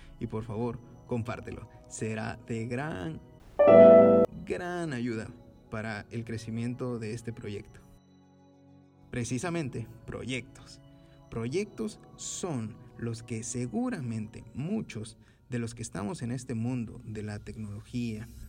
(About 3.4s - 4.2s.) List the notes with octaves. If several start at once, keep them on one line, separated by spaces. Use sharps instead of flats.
D5
A2 G3 B3 E5
E5
E5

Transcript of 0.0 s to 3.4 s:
y por favor, compártelo. Será de gran,